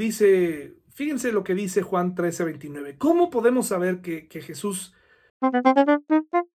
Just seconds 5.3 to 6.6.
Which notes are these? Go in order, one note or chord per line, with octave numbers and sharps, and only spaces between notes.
C4
B3
C4
C#4
D4
D#4
F4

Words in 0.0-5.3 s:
dice, fíjense lo que dice Juan 13, 29. ¿Cómo podemos saber que, que Jesús